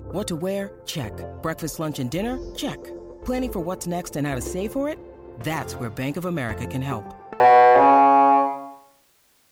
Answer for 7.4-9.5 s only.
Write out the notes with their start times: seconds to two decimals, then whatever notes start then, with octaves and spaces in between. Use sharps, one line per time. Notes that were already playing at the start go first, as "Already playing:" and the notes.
Already playing: B2
7.75 C#3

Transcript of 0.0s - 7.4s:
What to wear? Check. Breakfast, lunch, and dinner? Check. Planning for what's next and how to save for it? That's where Bank of America can help.